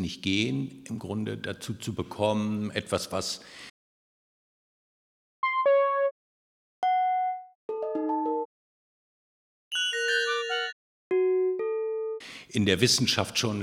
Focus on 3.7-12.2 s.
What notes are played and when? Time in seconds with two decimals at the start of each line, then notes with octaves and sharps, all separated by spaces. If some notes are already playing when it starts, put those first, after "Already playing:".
5.43 C6
5.66 C#5
6.83 F#5
7.69 A4
7.83 D#5
7.95 D#4
8.09 A5
8.26 A#4
9.72 F#6 F7 F#7
9.93 A#4 F#6 A#6
10.08 G6 A6
10.27 D6
10.49 F#5 F6
11.11 F#4
11.59 A4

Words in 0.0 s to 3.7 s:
nicht gehen, im Grunde dazu zu bekommen, etwas, was